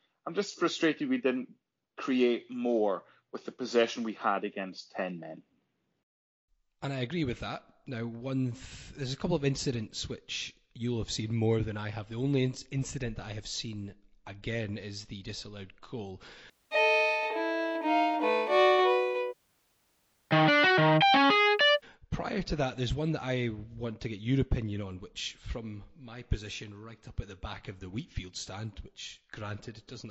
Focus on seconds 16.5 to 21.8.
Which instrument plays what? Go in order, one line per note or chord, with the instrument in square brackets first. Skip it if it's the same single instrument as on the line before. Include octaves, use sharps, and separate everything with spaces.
[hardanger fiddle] A4 D#5
E4
D#4 F5
A3 B4
F#4 D5
B4
[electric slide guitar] D#3
D4
F#4
D#3
G5
C#4
G#4
D5